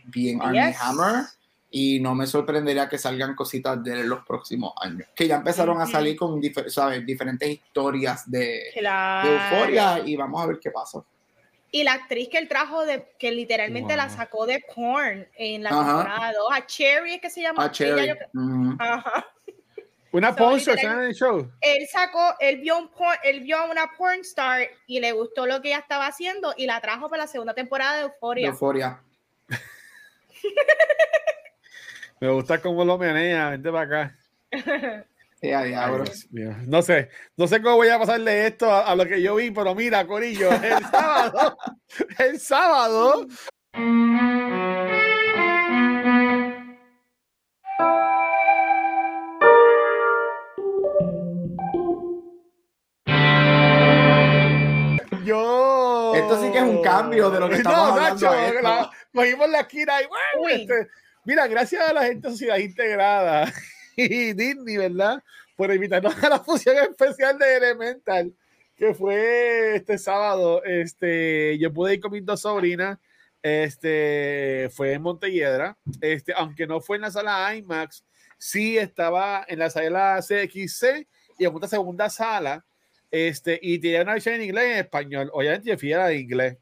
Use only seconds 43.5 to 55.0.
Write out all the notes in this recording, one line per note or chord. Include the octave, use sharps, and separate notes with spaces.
A#3
B3
F#3
A4
F4
B3
B3
G5
E4
G#4 A#4 D5
G4
D5
F3
G5
F4
D2 D3 G3 C4 D7